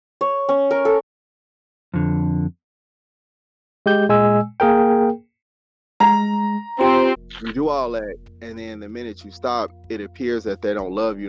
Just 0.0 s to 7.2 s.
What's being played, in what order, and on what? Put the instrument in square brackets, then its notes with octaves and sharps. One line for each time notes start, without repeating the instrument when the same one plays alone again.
[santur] C#5
C#4
A#4
A4
[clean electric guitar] F2 D3
[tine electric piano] G#3 G4 G6
A#2 G#3 G#5 E6
A#3 G#4 A#4 G5
[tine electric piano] G#3 [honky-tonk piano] A#5
[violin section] C4 [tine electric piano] F4 G4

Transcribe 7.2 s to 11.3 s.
you do all that, and then the minute you stop, it appears that they don't love you